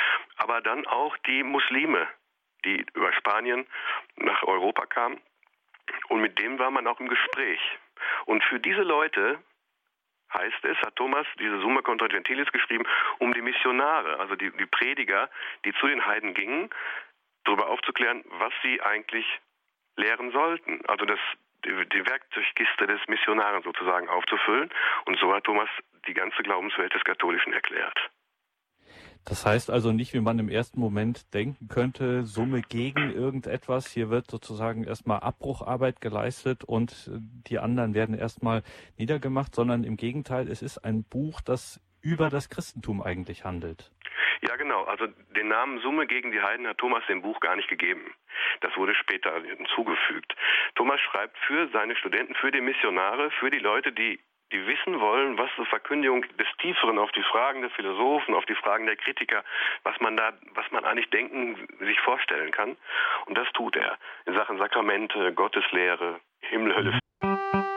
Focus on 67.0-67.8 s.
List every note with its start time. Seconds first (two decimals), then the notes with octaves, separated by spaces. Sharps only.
67.22 G3 G4
67.54 G3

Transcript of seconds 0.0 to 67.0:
aber dann auch die Muslime, die über Spanien nach Europa kamen. Und mit dem war man auch im Gespräch. Und für diese Leute heißt es, hat Thomas diese Summa contra Gentilis geschrieben, um die Missionare, also die, die Prediger, die zu den Heiden gingen, darüber aufzuklären, was sie eigentlich lehren sollten. Also das, die, die Werkzeugkiste des Missionaren sozusagen aufzufüllen. Und so hat Thomas die ganze Glaubenswelt des Katholischen erklärt. Das heißt also nicht, wie man im ersten Moment denken könnte, Summe gegen irgendetwas. Hier wird sozusagen erstmal Abbrucharbeit geleistet und die anderen werden erstmal niedergemacht, sondern im Gegenteil, es ist ein Buch, das über das Christentum eigentlich handelt. Ja, genau. Also den Namen Summe gegen die Heiden hat Thomas dem Buch gar nicht gegeben. Das wurde später hinzugefügt. Thomas schreibt für seine Studenten, für die Missionare, für die Leute, die die wissen wollen, was die Verkündigung des Tieferen auf die Fragen der Philosophen, auf die Fragen der Kritiker, was man da, was man eigentlich denken, sich vorstellen kann. Und das tut er. In Sachen Sakramente, Gotteslehre, Himmel, Hölle, mhm.